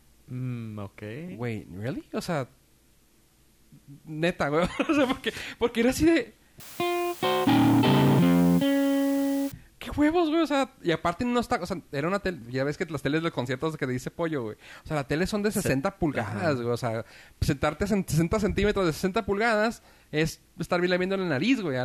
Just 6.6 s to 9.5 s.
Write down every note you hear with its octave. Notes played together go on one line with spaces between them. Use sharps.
F4
F#4 C5
A#2 C#4 D#4 G5 G#5
C#3 G3 B3 D#4 G4 A4
F3 C4
C#4